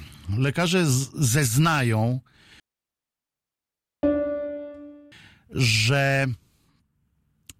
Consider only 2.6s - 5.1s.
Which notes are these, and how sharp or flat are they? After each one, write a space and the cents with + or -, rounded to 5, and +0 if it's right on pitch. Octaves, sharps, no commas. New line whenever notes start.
D4 -15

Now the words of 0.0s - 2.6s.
lekarze zeznają,